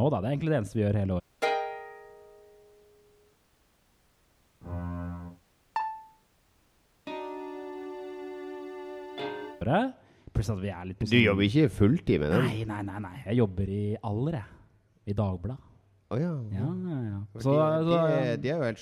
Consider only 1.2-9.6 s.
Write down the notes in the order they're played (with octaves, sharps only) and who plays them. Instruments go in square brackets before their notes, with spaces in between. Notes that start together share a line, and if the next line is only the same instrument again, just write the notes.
[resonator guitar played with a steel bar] G#4 A#4 D#5 G5
[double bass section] F2
[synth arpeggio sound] A5
[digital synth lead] D4 [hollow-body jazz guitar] D#4 [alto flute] F#4
[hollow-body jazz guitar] D#4 G#4 F5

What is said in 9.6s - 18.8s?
året. Pluss at vi er litt Du jobber ikke fulltid med den? Nei, nei, nei. nei. Jeg jobber i Aller, jeg. I Dagbladet. Å ja. Ja, ja. Så, de, så de, de har jo helt